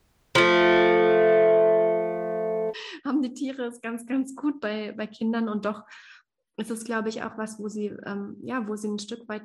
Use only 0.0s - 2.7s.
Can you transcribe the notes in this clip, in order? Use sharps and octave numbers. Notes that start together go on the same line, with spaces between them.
F3 A3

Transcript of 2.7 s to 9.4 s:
haben die Tiere es ganz, ganz gut bei, bei Kindern und doch ist es, glaube ich, auch was, wo sie, ähm, ja, wo sie ein Stück weit